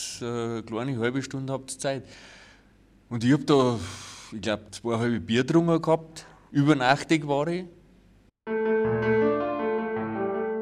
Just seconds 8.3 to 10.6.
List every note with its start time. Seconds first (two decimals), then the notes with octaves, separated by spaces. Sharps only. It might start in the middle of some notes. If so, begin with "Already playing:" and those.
8.47 A3
8.65 A3
8.85 A#2
9.02 A3
9.21 D4
9.40 F4
9.59 A3
9.78 A3
9.96 A2
10.15 G3
10.34 A3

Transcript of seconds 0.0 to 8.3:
äh, eine kleine halbe Stunde habt Zeit. Und ich habe da, ich glaube, zwei halbe Bier drungen gehabt, übernachtig war ich.